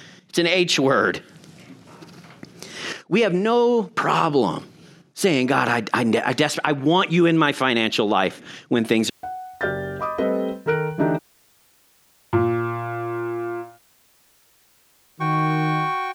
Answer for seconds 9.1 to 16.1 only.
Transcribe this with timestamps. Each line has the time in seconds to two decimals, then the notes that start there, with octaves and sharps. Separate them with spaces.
9.23 F#5
9.61 F#1 G4 D5 F6 G6 A6
9.99 D#5 B5 D6 D#6
10.18 G3 A3 C4 A4 B4 D#5
10.66 D#3 A4 A#4 F#6 D7
10.98 D3 E3 A3 D4 D#4 G4
12.33 A#2
15.20 D#3 F#4 G5 C#6